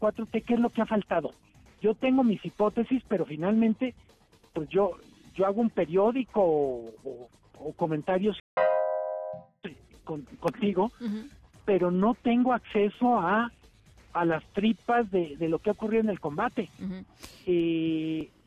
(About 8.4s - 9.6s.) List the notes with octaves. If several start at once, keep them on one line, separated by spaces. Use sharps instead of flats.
C5 D#5 F5 G5 B5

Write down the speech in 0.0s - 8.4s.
4T qué es lo que ha faltado. Yo tengo mis hipótesis, pero finalmente, pues yo, yo hago un periódico o, comentarios